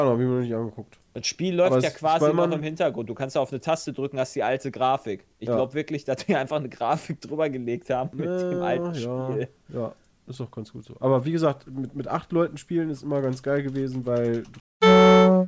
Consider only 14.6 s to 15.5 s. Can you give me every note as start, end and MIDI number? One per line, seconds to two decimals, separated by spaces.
14.83 15.40 54
14.83 15.26 69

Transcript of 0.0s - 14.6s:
Ahnung, hab ich mir noch nicht angeguckt. Das Spiel läuft Aber ja quasi war noch immer- im Hintergrund. Du kannst ja auf eine Taste drücken, hast die alte Grafik. Ich Ja. glaube wirklich, dass die einfach eine Grafik drüber gelegt haben mit dem alten ja, Spiel. Ja, ist auch ganz gut so. Aber wie gesagt, mit, mit acht Leuten spielen ist immer ganz geil gewesen, weil du